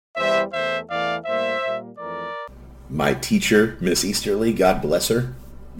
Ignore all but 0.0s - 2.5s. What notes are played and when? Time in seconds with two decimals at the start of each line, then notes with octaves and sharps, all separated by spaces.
0.16 E2 E3 G3 C5 E5
0.52 E2 E3 A3 C5 E5
0.89 E2 E3 A3 D5 F5
1.25 A2 G3 A#3 C5 E5
1.62 A#2 G3 A#3
1.97 F2 E3 A3 A#4 D5